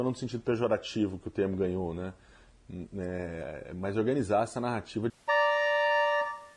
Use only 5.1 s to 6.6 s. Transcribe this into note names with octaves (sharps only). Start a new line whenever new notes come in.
D5 A#5